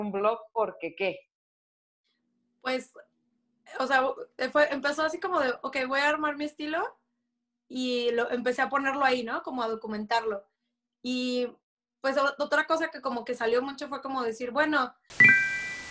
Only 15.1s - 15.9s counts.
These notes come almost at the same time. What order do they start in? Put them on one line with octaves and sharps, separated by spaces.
B6 D7 G6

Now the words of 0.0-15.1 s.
un blog porque qué. Pues, o sea, fue, empezó así como de, ok, voy a armar mi estilo y lo, empecé a ponerlo ahí, ¿no? Como a documentarlo. Y pues otra cosa que como que salió mucho fue como decir, bueno,